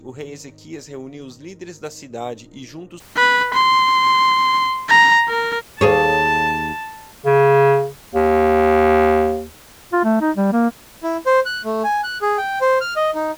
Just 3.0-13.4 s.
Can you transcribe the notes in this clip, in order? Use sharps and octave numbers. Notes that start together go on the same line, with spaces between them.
B4
C6
A#5
A#4
D#2 G#4 C#5 A5
C#3
D#2
F4
A3
D#4
G3
A#3
E4
C5
F#6
A3
G#5
F#6
G#4
G5
C5
F6
D#5
D#4